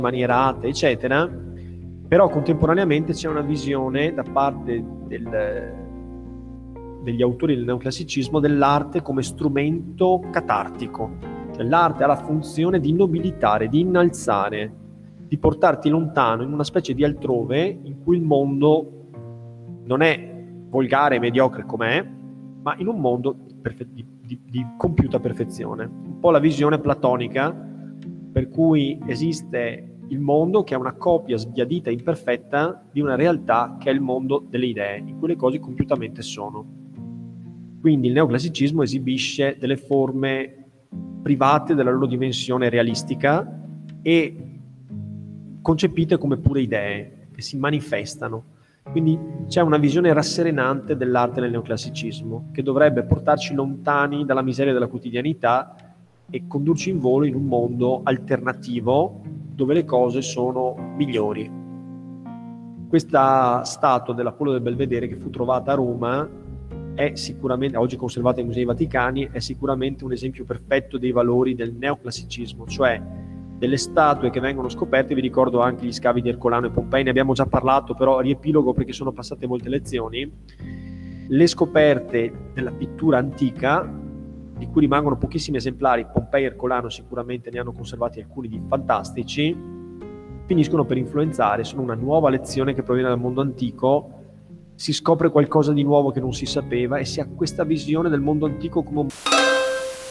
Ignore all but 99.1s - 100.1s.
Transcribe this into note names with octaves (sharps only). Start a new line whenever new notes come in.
D#6
E5
C5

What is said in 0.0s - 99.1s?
manierate, eccetera, però contemporaneamente c'è una visione da parte del, degli autori del neoclassicismo dell'arte come strumento catartico, cioè l'arte ha la funzione di nobilitare, di innalzare, di portarti lontano in una specie di altrove in cui il mondo non è volgare e mediocre com'è, ma in un mondo perfe- di, di, di compiuta perfezione. Un po' la visione platonica per cui esiste il mondo che è una copia sbiadita e imperfetta di una realtà che è il mondo delle idee, in cui le cose compiutamente sono. Quindi il neoclassicismo esibisce delle forme private della loro dimensione realistica e concepite come pure idee che si manifestano. Quindi c'è una visione rasserenante dell'arte nel neoclassicismo che dovrebbe portarci lontani dalla miseria della quotidianità e condurci in volo in un mondo alternativo dove le cose sono migliori. Questa statua dell'Apollo del Belvedere che fu trovata a Roma è sicuramente, oggi conservata ai Musei Vaticani, è sicuramente un esempio perfetto dei valori del neoclassicismo, cioè delle statue che vengono scoperte, vi ricordo anche gli scavi di Ercolano e Pompei, ne abbiamo già parlato, però riepilogo perché sono passate molte lezioni. Le scoperte della pittura antica, di cui rimangono pochissimi esemplari, Pompei e Ercolano sicuramente ne hanno conservati alcuni di fantastici, finiscono per influenzare, sono una nuova lezione che proviene dal mondo antico, si scopre qualcosa di nuovo che non si sapeva e si ha questa visione del mondo antico come un